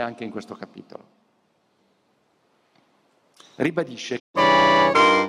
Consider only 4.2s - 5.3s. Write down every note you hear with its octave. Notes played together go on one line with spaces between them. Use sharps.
G2 C#3 E3 C#5 D5 B5
G2 D#4 F4 A#4 C6